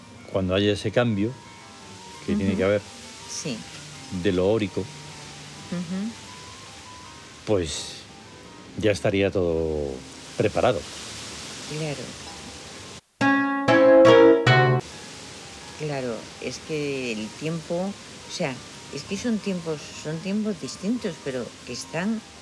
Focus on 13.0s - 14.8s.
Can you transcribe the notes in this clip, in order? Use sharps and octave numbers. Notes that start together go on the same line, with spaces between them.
C#4
C4 C#4 E4
C#4 E4 A#4
D2 C3 F#4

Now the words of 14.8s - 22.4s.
Claro, es que el tiempo, o sea, es que son tiempos, son tiempos distintos, pero que están,